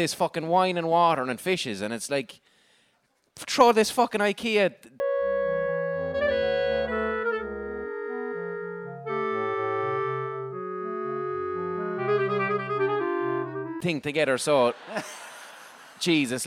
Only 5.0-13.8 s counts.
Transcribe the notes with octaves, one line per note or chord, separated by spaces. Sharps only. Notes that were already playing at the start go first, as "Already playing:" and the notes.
Already playing: B4 C#5
C2
E3
E3
F2
D2 C#5
D5
B4 C#5
D3
D2
A3 A4 B4
A3
A#4
A4
C#2 G#4 A#4
B3
D4
B3
F3
F3
C#3
A3 G4 A4
A2
A2
C3
C3
C3
F#3 F#4 G#4
A3
C#3
F#2
F3
G#3
C3 G4
G#4
G3 G4
G#4
G4
C3 G#4
G4
D4 G#4
G4
G#4
D4 F4 G4
C3
D#4 F#4
G4
E4